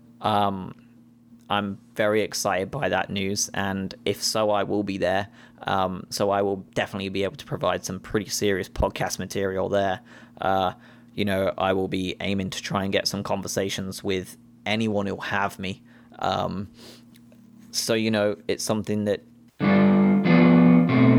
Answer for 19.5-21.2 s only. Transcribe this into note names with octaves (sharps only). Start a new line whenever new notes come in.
D3 G3 D4 F4
F3 B3 D4 F4
B2 A3 C4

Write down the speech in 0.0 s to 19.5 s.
Um, I'm very excited by that news, and if so, I will be there. Um, so I will definitely be able to provide some pretty serious podcast material there. Uh, you know, I will be aiming to try and get some conversations with anyone who'll have me. Um, so you know, it's something that